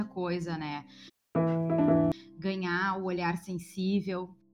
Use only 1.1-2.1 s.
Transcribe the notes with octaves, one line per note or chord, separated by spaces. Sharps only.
E3 E4
E4
D4
E3 E4